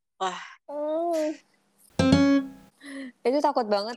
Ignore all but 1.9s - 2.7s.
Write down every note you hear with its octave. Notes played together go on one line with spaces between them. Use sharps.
C4
C#4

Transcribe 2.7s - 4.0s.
Itu takut banget